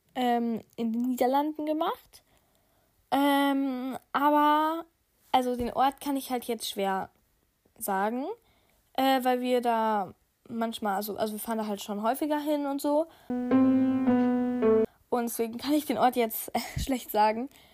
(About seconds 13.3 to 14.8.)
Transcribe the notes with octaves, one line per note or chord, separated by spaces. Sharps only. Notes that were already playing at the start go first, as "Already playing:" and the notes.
Already playing: B3
C4
B3
A3